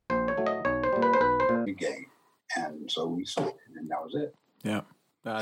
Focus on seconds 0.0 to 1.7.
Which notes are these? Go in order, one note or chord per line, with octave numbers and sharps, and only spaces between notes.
A#1 C5
C#5
A2 F#3 A3
D#5
B1 C#5
C5
A#2 G3
B4
C5
B1 B4
C5
A#2